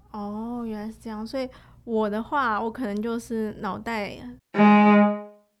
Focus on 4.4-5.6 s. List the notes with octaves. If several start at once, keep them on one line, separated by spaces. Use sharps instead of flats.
G#3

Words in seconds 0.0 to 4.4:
哦，原来是这样。所以我的话，我可能就是脑袋